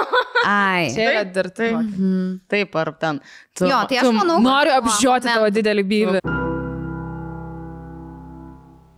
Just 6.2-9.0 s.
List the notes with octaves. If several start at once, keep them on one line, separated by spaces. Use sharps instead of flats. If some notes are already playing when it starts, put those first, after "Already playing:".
C2 E3 B4 F6